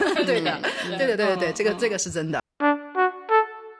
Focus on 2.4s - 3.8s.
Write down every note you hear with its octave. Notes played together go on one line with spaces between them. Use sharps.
D4
F#4
A4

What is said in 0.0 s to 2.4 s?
对的，对的，对对对，这个这个是真的。